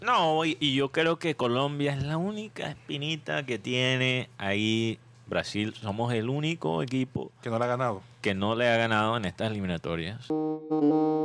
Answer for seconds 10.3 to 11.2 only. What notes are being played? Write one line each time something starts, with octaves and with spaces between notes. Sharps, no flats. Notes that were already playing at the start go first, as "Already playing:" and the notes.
Already playing: D#3
D#3
D3
D#3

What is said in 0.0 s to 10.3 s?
No, y, y yo creo que Colombia es la única espinita que tiene ahí Brasil. Somos el único equipo Que no la ha ganado. que no le ha ganado en estas eliminatorias.